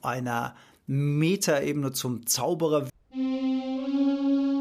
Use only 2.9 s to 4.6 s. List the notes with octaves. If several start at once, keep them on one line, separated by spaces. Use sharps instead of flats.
C4
C#4
C#4